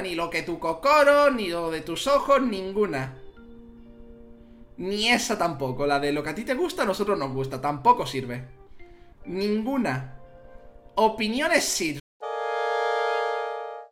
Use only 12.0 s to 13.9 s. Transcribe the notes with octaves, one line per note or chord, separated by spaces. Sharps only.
A4 A#4 D5 D#5 F5 G#5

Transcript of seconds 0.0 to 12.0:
Ni lo que tu cocoro, ni lo de tus ojos, ninguna. Ni esa tampoco. La de lo que a ti te gusta, a nosotros nos gusta. Tampoco sirve. Ninguna. Opiniones,